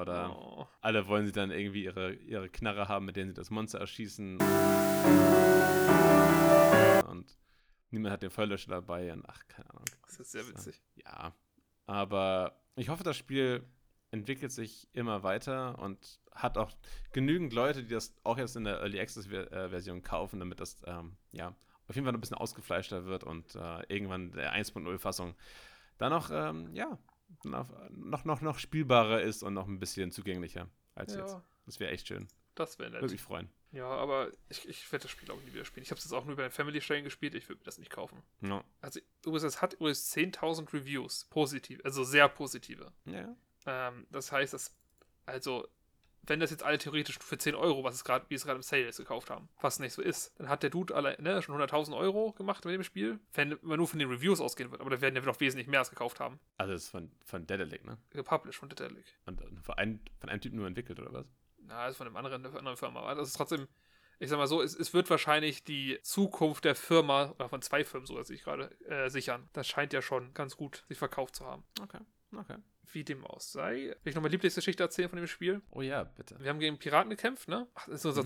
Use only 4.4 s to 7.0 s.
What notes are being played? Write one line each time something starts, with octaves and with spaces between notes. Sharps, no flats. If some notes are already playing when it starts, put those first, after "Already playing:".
Already playing: G2 D3 G3 E4
G2 D3 F#3 E4
F#4
F#4
E2 D3 G3 E4
D4
E4
D5
A2 G3 C#5